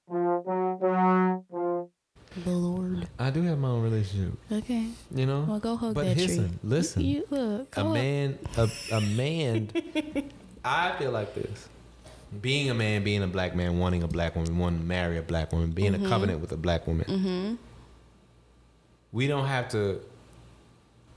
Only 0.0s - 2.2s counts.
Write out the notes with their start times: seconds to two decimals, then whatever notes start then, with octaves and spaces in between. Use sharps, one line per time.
0.10 F3
0.46 F#3
0.82 F#3
1.53 F3